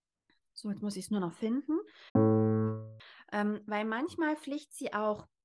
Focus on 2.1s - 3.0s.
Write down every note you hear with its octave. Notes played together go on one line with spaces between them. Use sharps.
A2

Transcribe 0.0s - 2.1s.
So, jetzt muss ich es nur noch finden,